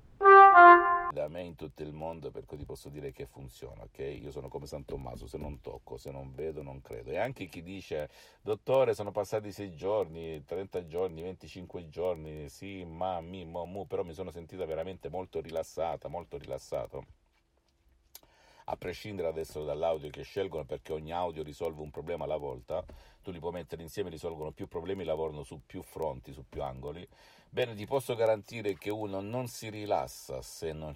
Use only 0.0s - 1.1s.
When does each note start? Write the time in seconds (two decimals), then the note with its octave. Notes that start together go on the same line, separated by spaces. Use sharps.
0.23 G4
0.53 F4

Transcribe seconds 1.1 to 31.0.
da me in tutto il mondo perché ti posso dire che funziona, ok? Io sono come San Tommaso, se non tocco, se non vedo non credo. E anche chi dice, dottore sono passati 6 giorni, 30 giorni, 25 giorni, sì, ma, mi, mo, mu, però mi sono sentita veramente molto rilassata, molto rilassato a prescindere adesso dall'audio che scelgono perché ogni audio risolve un problema alla volta, tu li puoi mettere insieme, risolvono più problemi, lavorano su più fronti, su più angoli, bene ti posso garantire che uno non si rilassa se non